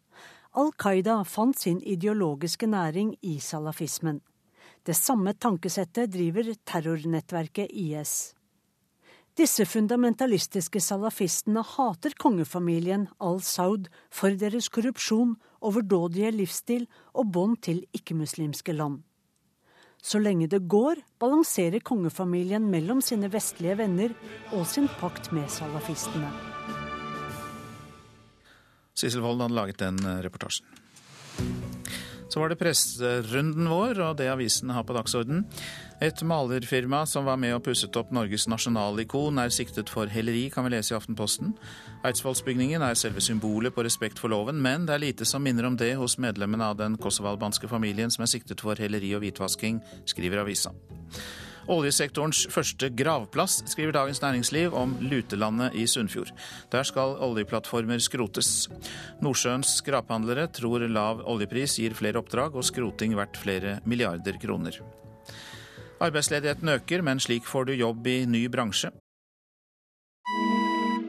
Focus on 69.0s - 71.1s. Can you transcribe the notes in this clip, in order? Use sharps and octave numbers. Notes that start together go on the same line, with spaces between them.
G#3 A#3 E4 B5